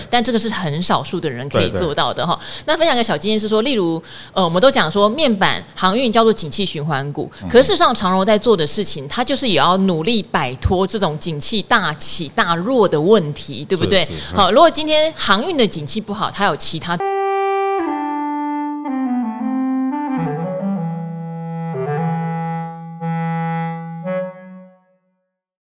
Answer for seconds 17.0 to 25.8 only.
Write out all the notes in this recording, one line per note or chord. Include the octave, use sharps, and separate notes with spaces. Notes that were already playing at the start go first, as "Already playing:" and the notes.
Already playing: G4
E4
D4
D4
C4
B3
A3
C4
D4
C4
E3
D3
E3
F#3
G3
E3
C3
D3
E3
E3
F#3